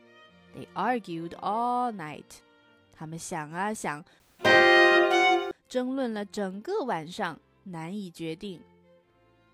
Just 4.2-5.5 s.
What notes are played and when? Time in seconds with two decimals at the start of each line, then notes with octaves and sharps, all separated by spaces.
4.45 F4 G4 C5 D#5
5.11 F#5